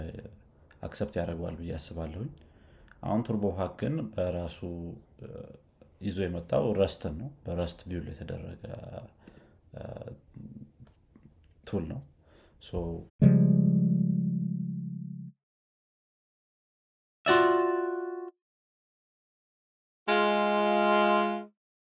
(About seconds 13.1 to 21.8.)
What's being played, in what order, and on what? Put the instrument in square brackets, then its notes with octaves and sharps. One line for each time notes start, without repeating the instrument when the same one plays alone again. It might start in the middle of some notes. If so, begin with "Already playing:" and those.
[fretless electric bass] C#3 F3 G3 G#3
[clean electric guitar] F4 F#4 D5 E5
[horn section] G#3 F4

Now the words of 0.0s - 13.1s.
accept ያደርገዋል ብዬ አስባለሁኝ። አሁን Turbopack ግን በራሱ ይዞ የመጣው Rust ን ነው። በ Rust build የተደረገ tool ነው።